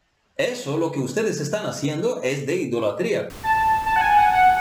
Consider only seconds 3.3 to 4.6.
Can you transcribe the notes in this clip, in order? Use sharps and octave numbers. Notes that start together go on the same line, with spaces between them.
A5
A5
F#5
G#5
F#5
F#5